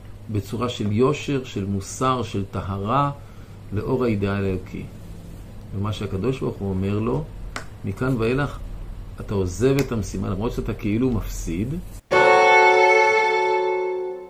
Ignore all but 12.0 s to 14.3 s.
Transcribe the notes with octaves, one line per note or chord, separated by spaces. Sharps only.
F#3 C4 F#4 A4